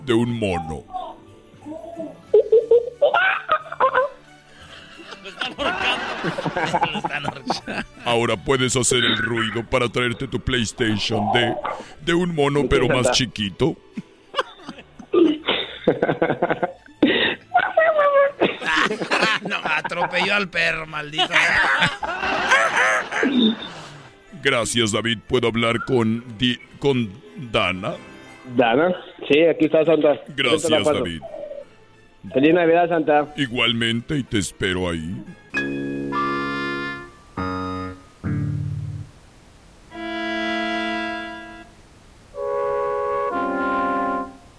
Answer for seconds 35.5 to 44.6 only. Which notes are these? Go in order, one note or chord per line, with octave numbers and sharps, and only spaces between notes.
C#2 G#6 D#7
F4 B5 D6
F#2 D#6
F#2 A2 D3
A3 E4 F5
G#4 B4 C#5
G3 C4 C#4 F4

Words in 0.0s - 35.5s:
de un mono. Ahora puedes hacer el ruido para traerte tu PlayStation de, de un mono pero más chiquito. no, atropelló al perro, maldito. Gracias David. ¿Puedo hablar con, Di- con Dana? Dana, sí. Aquí está Santa. Gracias. David. Feliz Navidad, Santa. Igualmente, y te espero ahí.